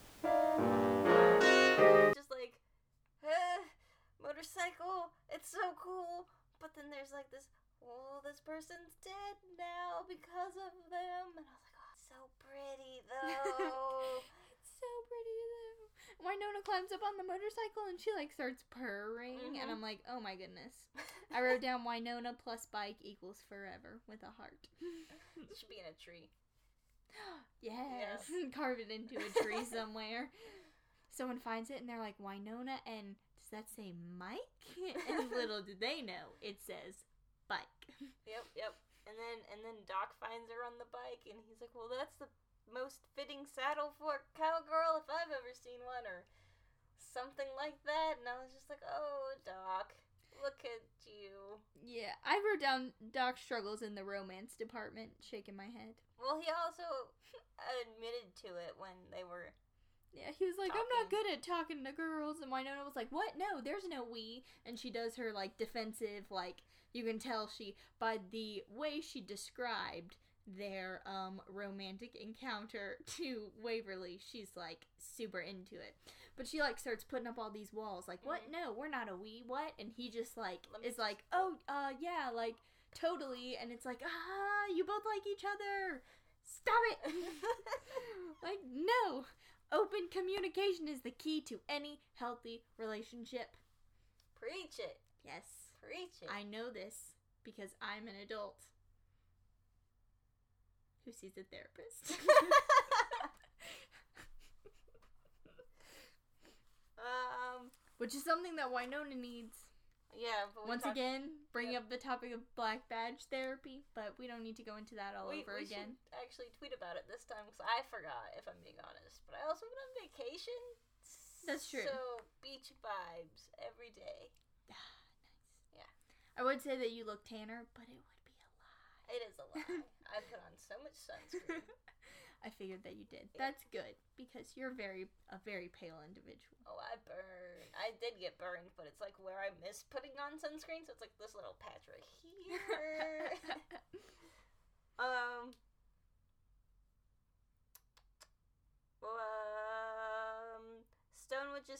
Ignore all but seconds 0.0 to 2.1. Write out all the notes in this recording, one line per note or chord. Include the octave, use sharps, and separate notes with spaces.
D#4 E4 D5 F5
G2 A#2
F#2 A#2 F3 G#3 G#4 A#4
D#3 C4 F4 F#4
D#3 G#3 G4 C5 D#5